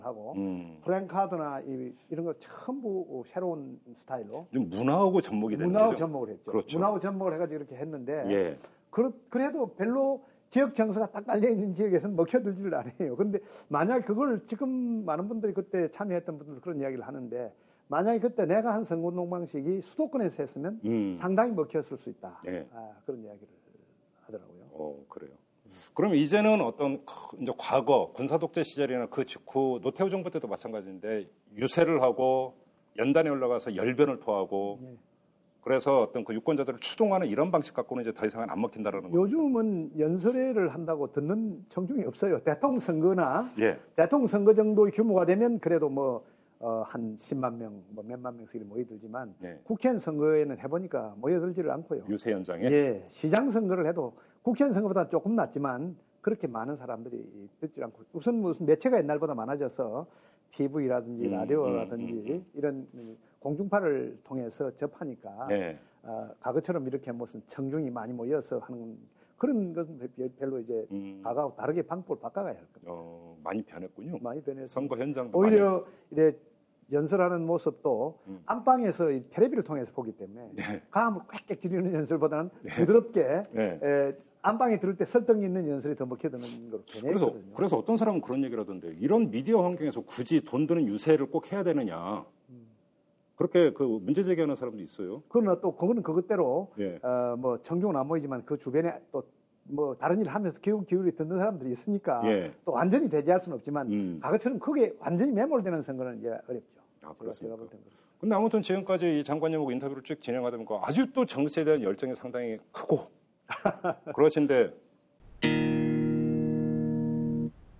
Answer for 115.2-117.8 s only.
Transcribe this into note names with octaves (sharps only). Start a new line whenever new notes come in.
A#2 D#3